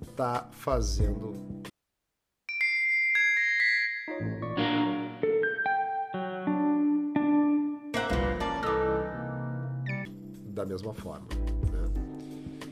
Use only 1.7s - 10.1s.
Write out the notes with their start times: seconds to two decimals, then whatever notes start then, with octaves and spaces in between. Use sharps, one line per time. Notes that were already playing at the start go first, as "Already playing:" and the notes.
2.49 D7
2.61 C7
3.15 G#6
3.37 A#6
3.60 B6
4.08 D#4 F4 C#5
4.20 A1 A2
4.42 A#2 D5 C#6
4.57 F#3 A#3 D4
5.23 A4
5.43 G6
5.66 G5
6.14 F#3
6.47 D4
7.16 D4
7.94 A1 A#3 C5 E5 F#5 C7
8.10 G1 C2 A#2 F3 A#3 B4
8.40 A#3 C#4 D5 A5
8.63 C2 E3 D#4 A4 D6 E6
9.13 C3 A#3
9.86 G3 A6 C#7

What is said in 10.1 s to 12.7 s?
da mesma forma. Né?